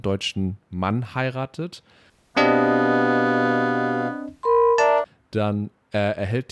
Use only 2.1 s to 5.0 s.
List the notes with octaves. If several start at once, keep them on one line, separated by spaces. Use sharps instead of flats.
B2 B3 C4 D4 G4 D#5 F5
A#4 B5 C6
D4 A#4 D5 E5 A5